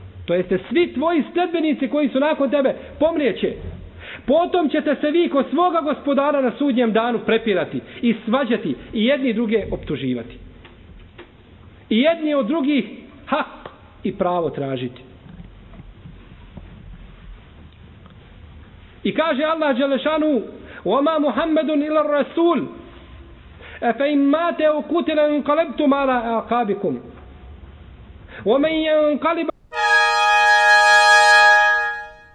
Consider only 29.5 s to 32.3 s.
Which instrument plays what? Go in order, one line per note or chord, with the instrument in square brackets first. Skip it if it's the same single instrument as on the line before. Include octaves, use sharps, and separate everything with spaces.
[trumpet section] A#4 D#5 G#5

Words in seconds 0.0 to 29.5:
To jeste svi tvoji sledbenici koji su nakon tebe pomrijeće. Potom ćete se vi kod svoga gospodara na sudnjem danu prepirati i svađati i jedni druge optuživati i jedni od drugih hak i pravo tražiti. I kaže Allah Đelešanu وَمَا مُحَمَّدٌ إِلَى الرَّسُولِ أَفَإِمْ مَاتَ أُكُتِلَ انْقَلَبْتُمْ عَلَىٰ أَعْقَابِكُمْ وَمَنْ يَنْقَلِبْ